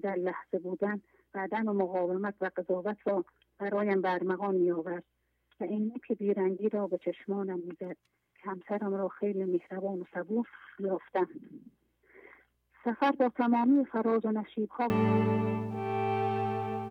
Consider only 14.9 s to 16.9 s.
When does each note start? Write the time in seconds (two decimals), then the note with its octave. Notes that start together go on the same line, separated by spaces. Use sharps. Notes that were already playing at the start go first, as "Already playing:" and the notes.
Already playing: A2 G3 D4 A4
15.74 A2 A3 G4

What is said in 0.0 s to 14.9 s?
در لحظه بودن و عدم مقاومت و قضاوت را برایم برمغان میآورد و این که بیرنگی را به چشمانم می‌زد که همسرم را خیلی مهربان و صبور یافتم. سفر با تمامی فراز و نشیبها